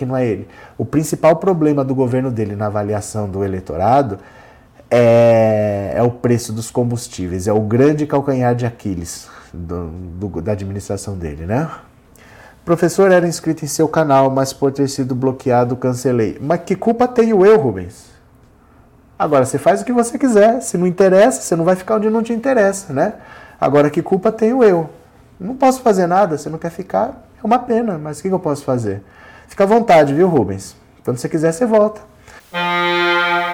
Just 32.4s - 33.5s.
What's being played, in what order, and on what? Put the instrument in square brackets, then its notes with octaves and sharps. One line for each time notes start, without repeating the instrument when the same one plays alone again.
[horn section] F3